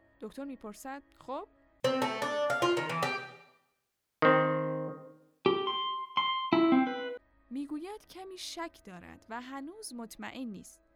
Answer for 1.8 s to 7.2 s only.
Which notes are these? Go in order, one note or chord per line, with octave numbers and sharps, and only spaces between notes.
C4
A3
D4
F5
F4
D#3
E3
G4
D#3 C4
G4
C6
C6
E4
C4
B4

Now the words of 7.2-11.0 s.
می گوید کمی شک دارد و هنوز مطمئن نیست.